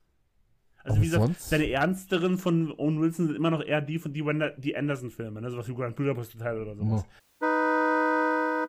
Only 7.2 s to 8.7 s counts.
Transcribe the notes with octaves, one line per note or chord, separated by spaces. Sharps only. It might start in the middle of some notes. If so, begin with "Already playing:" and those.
D#4 B4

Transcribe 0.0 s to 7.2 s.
Also wie gesagt, seine ernsteren von Owen Wilson sind immer noch eher die von die, die Anderson-Filme, ne? Sowas wie Grand Budapest Hotel oder sowas. Ja.